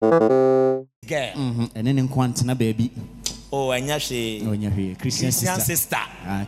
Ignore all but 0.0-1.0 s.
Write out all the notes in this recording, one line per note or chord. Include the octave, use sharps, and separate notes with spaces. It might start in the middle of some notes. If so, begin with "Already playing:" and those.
A2
E3
A2
C3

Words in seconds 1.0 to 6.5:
girl. Mhm, oh ɛnyɛ hwee ɔnya hwee christian christian sister. sister. Ah,